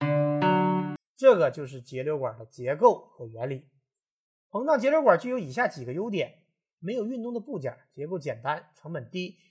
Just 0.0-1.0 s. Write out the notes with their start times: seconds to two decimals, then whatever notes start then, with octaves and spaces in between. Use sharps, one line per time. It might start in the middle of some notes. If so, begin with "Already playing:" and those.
0.01 D3
0.42 F#3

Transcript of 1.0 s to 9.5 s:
这个就是节流管的结构和原理。膨胀节流管具有以下几个优点：没有运动的部件，结构简单，成本低。